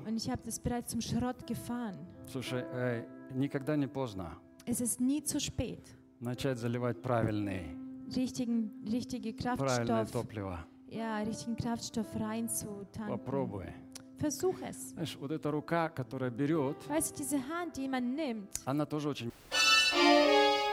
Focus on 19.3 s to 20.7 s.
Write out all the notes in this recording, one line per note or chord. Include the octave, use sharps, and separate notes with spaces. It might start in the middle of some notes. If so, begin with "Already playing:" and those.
E6 F#6 A6
D4 F4 D5 D#5
G#4 C#5